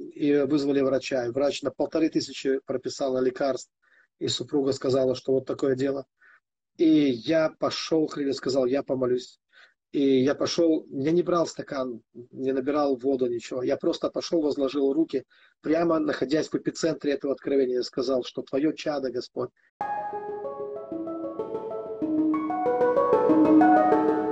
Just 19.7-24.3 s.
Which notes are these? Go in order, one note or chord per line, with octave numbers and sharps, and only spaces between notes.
G#5
D#5
G#4
G#4
C#5
G#4
E5
E4
E5
C#5
A4
A4
E5
A4
D#4
D#4
C#6
F#5
B4
B4
C#5
A4
D#4
D#4
F#5
D#5
A4
A4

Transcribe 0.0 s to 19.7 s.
и вызвали врача. И врач на полторы тысячи прописала лекарств. И супруга сказала, что вот такое дело. И я пошел к сказал, я помолюсь. И я пошел, я не брал стакан, не набирал воду, ничего. Я просто пошел, возложил руки, прямо находясь в эпицентре этого откровения, я сказал, что твое чадо, Господь,